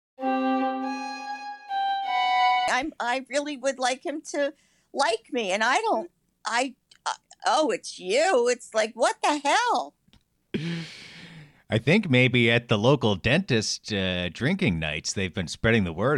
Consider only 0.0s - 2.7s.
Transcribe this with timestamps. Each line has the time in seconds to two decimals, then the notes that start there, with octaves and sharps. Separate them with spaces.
0.21 C4 G4
0.84 G#5
1.70 G5
2.06 F#5 B5